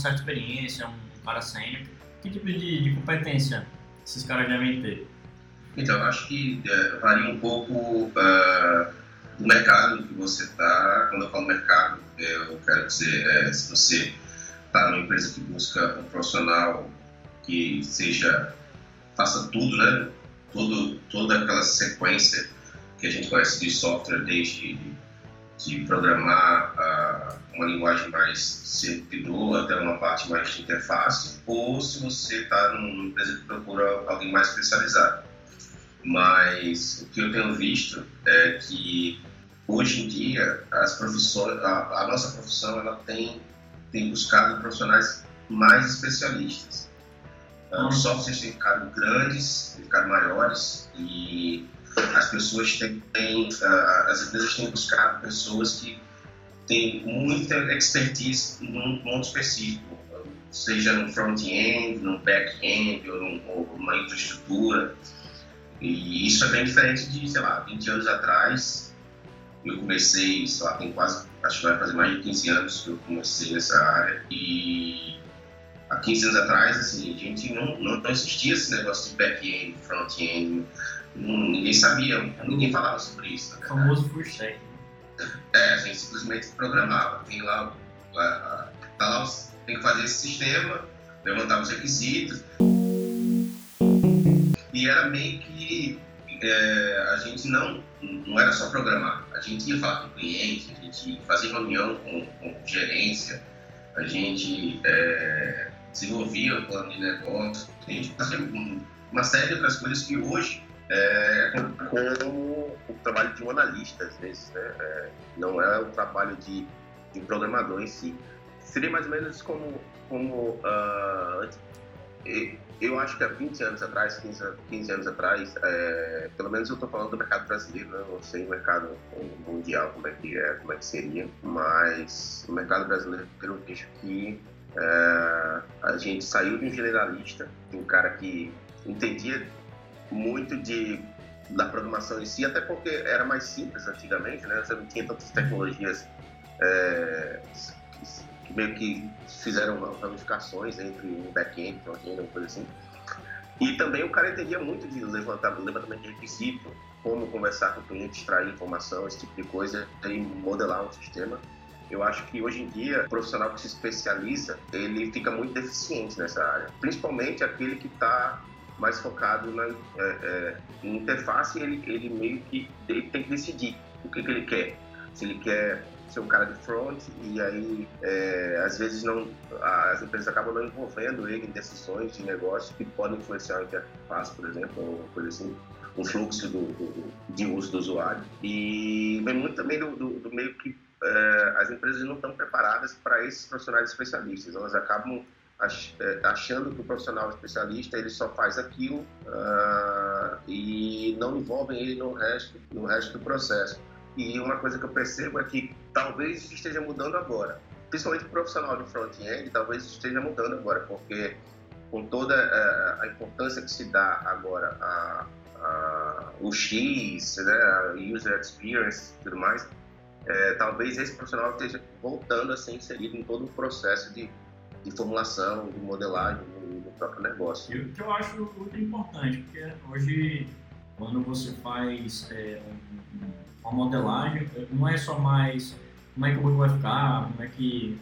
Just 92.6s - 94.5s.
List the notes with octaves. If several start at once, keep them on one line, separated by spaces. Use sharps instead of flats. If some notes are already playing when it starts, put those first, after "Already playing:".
Already playing: F#3 A#3
F#3 A#3
D#3 F#3
D3 F3